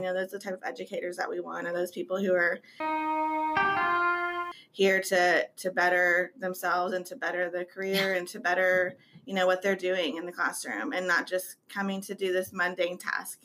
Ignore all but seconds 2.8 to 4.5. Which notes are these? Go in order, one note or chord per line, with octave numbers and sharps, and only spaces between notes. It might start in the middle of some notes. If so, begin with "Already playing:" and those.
Already playing: D#4
G4
F4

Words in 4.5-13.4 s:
here to to better themselves and to better their career and to better, you know, what they're doing in the classroom, and not just coming to do this mundane task.